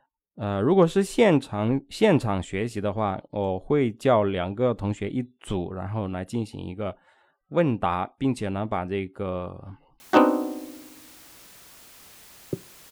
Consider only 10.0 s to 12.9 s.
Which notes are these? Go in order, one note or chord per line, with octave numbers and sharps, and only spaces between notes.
B3 C4 D4 D#4 F#4